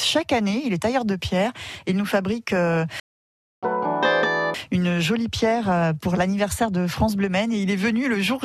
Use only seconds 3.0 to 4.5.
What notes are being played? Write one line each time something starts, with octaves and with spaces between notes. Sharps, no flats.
F#3 A3 B4
E3 D4
G#4 C5 D5
D5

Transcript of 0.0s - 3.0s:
Chaque année, il est tailleur de pierre. Il nous fabrique euh,